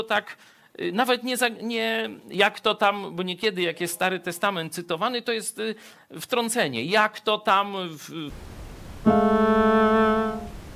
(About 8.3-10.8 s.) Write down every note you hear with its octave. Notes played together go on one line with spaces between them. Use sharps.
G#3 A3 F5